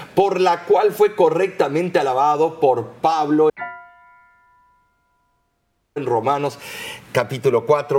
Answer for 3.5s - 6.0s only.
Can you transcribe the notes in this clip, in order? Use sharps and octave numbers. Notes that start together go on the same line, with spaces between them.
F5 B5 F6 A6 B6 C#7